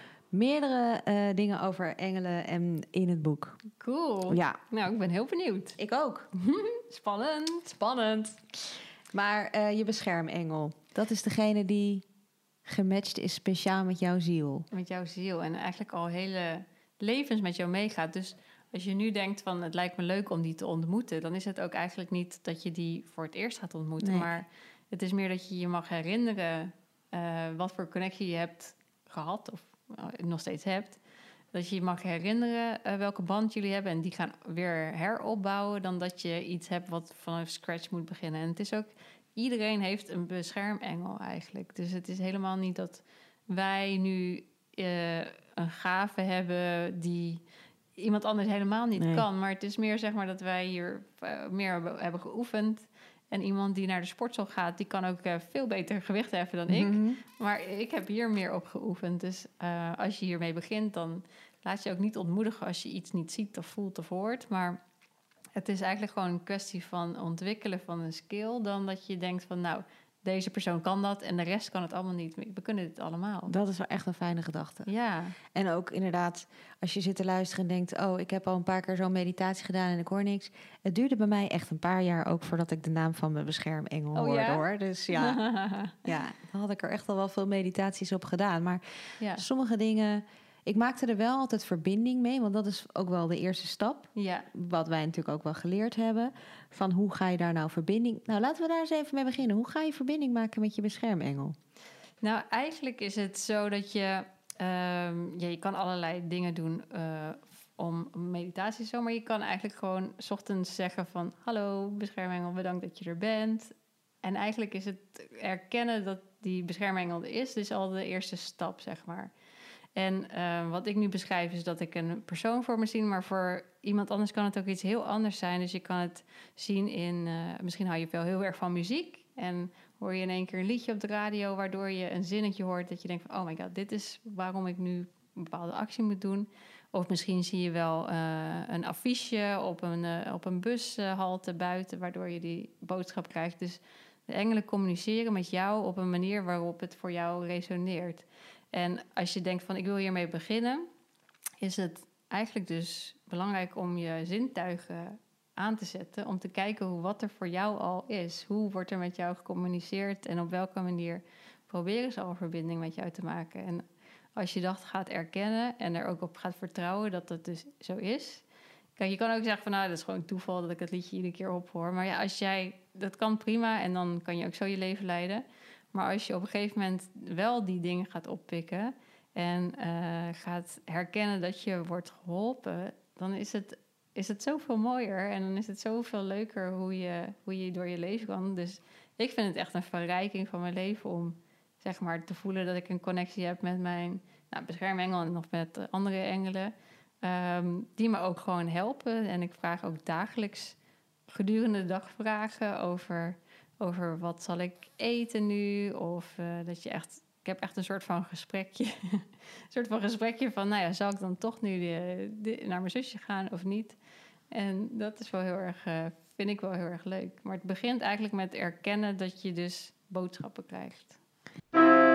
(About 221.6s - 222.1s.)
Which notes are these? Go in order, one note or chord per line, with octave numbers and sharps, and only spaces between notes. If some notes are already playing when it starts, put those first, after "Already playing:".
C3 F3 C4 E4